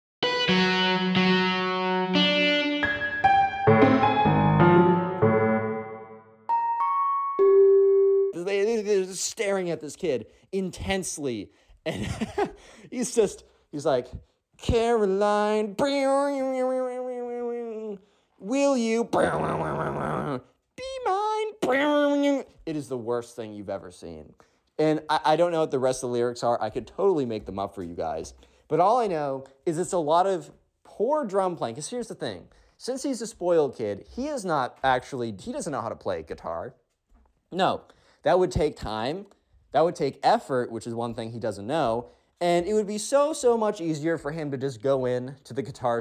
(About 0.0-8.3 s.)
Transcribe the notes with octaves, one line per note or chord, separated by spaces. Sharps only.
B4
F#3
F#3
D4
G#6
G5
A2
C4
G#5
G#1
F3
F#3
A2
A#5
C#6
G4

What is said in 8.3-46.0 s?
this. Staring at this kid intensely, and he's just he's like, Caroline, will you be mine? It is the worst thing you've ever seen. And I, I don't know what the rest of the lyrics are. I could totally make them up for you guys. But all I know is it's a lot of poor drum playing. Because here's the thing since he's a spoiled kid, he is not actually, he doesn't know how to play guitar. No, that would take time. That would take effort, which is one thing he doesn't know. And it would be so, so much easier for him to just go in to the guitar